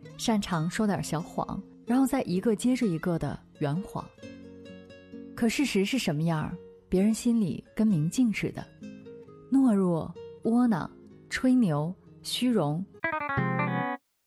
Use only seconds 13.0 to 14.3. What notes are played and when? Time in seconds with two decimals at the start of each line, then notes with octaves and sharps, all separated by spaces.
13.04 E4
13.12 D#4
13.20 D4
13.29 C#4
13.37 C3 F3 G#3 C4
13.59 D4
13.67 B3 C#4